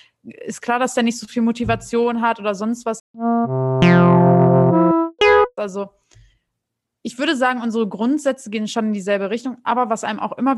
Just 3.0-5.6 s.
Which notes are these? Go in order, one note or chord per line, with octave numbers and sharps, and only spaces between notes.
A#3
C3
F3
E4
G#4 B4